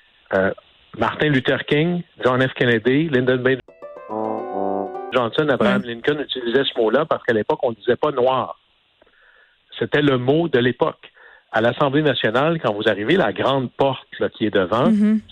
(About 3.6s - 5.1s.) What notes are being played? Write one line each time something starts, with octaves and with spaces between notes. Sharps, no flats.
E5
D5
C5
A2 B3 B4
D5
C4 C5
F#4 F#5
G2
F#5
G4 G5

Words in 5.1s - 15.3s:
Johnson, Abraham Lincoln utilisaient ce mot-là parce qu'à l'époque, on ne disait pas noir. C'était le mot de l'époque. À l'Assemblée nationale, quand vous arrivez, la grande porte qui est devant mm-hmm.